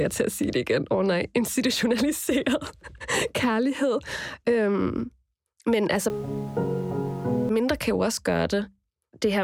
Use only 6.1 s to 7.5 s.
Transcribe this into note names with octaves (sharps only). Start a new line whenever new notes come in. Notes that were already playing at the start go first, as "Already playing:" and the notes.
Already playing: C#3 G#3 G#4
C#3 G#3
C#3 F#3 A#4
C#3 F#3
B2 G#3 B4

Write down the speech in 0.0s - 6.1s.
jeg til at sige det igen, åh oh, nej, institutionaliseret kærlighed. Øhm, men altså